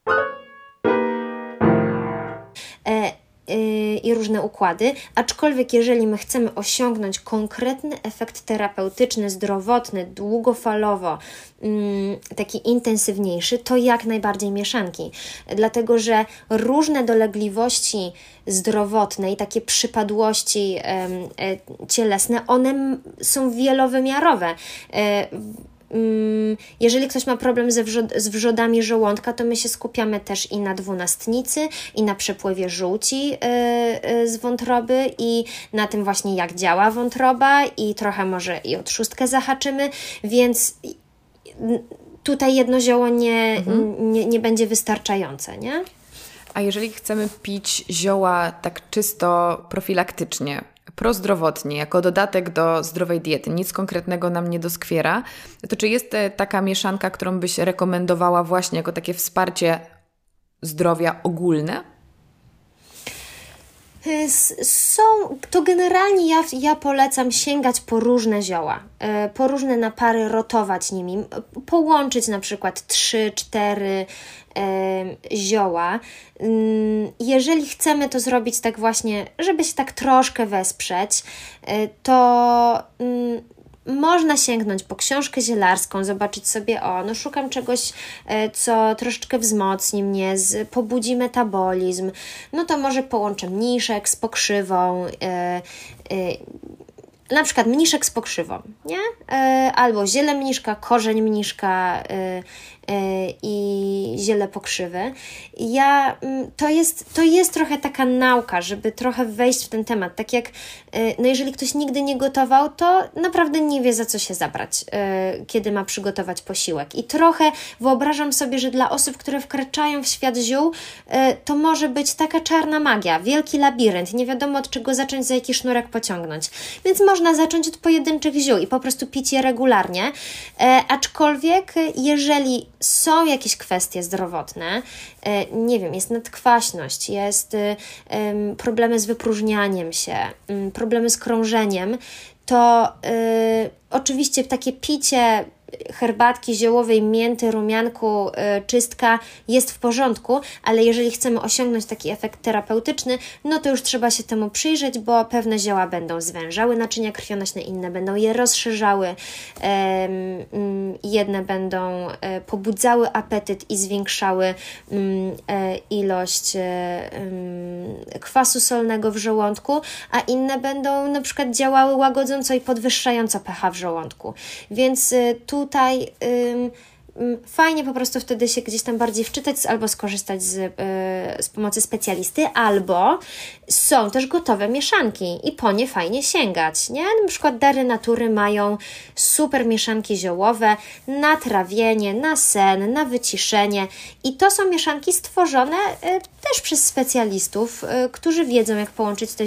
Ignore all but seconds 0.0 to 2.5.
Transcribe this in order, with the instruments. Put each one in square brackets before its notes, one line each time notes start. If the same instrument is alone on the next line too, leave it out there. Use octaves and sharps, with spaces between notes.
[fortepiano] A4 C5 D#6 F6 F#6
C#5
A#3 D#4 G4 A#4 B4
C2 A2 D#3 F3